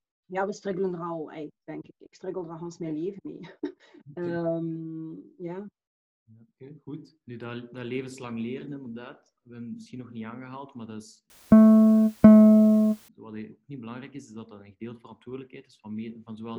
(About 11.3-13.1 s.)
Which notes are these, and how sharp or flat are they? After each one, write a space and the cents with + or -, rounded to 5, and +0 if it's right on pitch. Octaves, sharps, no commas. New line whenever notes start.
A3 -10
A3 -35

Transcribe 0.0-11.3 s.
ja, we struggelen er al, denk ik. Ik struggle er al hans mijn leven mee. um, ja. Oké, okay, goed. Nu, dat, dat, levenslang leren, inderdaad, we hebben misschien nog niet aangehaald, maar dat is,